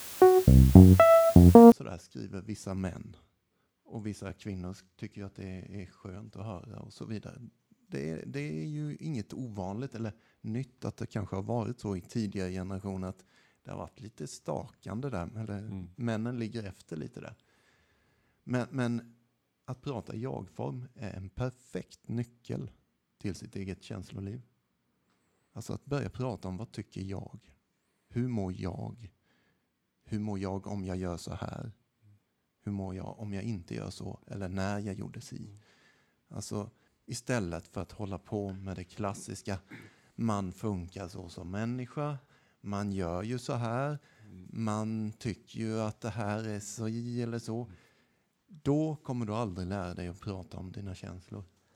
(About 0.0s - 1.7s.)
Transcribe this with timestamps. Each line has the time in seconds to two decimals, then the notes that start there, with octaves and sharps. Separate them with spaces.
0.22 F#4
0.48 C2
0.75 F#2
1.00 E5
1.36 F2
1.55 A#3